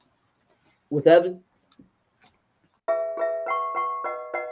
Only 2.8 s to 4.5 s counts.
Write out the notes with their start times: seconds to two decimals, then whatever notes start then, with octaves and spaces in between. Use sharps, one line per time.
2.88 G#4 B4 E5
3.17 G#4 B4 E5
3.46 B4 F#5 C#6
3.75 B4 F#5 C#6
4.04 B4 D#5 F#5
4.34 B4 D#5 F#5